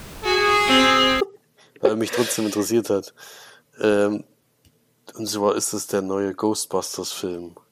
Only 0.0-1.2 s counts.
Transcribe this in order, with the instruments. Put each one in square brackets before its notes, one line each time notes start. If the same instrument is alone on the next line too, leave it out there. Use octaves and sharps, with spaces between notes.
[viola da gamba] F#4 [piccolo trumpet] G#4
[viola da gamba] C4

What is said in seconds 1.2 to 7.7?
Weil er mich trotzdem interessiert hat. Ähm, und zwar ist es der neue Ghostbusters-Film.